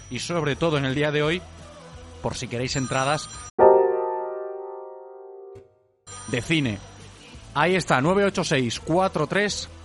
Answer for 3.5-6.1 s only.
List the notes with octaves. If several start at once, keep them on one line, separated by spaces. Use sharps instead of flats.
F#4 G4 A#4 C5 D#5 A5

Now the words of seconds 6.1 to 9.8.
de cine. Ahí está, 986 43